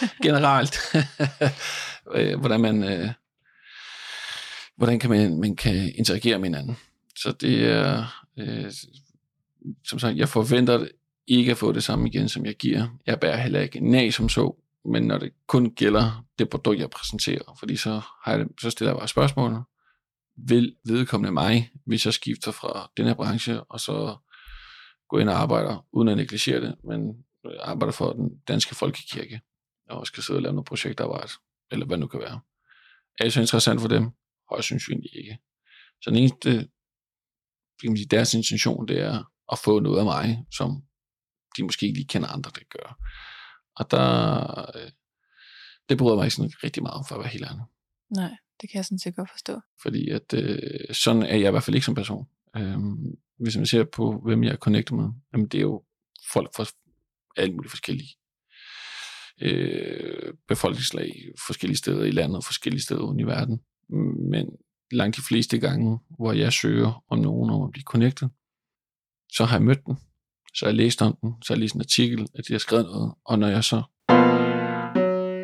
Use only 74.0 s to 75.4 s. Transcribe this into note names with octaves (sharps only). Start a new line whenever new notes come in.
B2 F3 A#3 B3 F5 C6
F#3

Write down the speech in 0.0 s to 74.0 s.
generelt, øh, hvordan man, øh, hvordan kan man, man kan interagere med hinanden. Så det er, øh, som sagt, jeg forventer ikke at få det samme igen, som jeg giver. Jeg bærer heller ikke nej som så, men når det kun gælder det produkt, jeg præsenterer, fordi så, har jeg, så stiller jeg bare spørgsmål. Vil vedkommende mig, hvis jeg skifter fra den her branche, og så gå ind og arbejder, uden at negligere det, men øh, arbejder for den danske folkekirke, og skal sidde og lave noget projektarbejde, eller hvad nu kan være. Er det så interessant for dem? Og jeg synes jo egentlig ikke. Så den eneste, kan man sige, deres intention, det er at få noget af mig, som de måske ikke lige kender andre, der gør. Og der, øh, det bryder mig ikke sådan rigtig meget om, for at være helt ærlig. Nej, det kan jeg sådan set godt forstå. Fordi at, øh, sådan er jeg i hvert fald ikke som person. Øhm, hvis man ser på, hvem jeg er connected med, jamen det er jo folk fra alle mulige forskellige øh, befolkningslag, forskellige steder i landet, forskellige steder i verden. Men langt de fleste gange, hvor jeg søger om nogen om at blive connected, så har jeg mødt den, så har jeg læst om den, så har jeg læst en artikel, at de har skrevet noget, og når jeg så